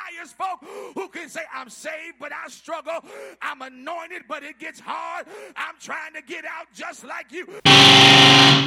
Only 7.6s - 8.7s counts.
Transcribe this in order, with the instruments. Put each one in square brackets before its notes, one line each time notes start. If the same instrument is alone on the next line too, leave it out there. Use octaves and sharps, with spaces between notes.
[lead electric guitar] C#3 G4